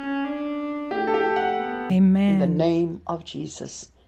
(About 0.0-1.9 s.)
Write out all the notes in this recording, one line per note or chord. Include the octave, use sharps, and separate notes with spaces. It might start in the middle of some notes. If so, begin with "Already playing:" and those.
Already playing: C#4
D4
A3 G4
A4
G4
F#5
B3